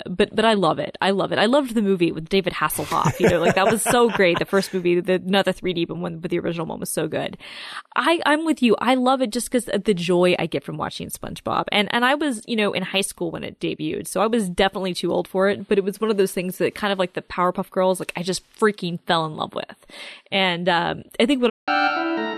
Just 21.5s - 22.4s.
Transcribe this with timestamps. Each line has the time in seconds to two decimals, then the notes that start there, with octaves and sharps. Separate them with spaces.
21.68 D4 F#5 G5 E6 F6
21.97 E4
22.17 A3 A#5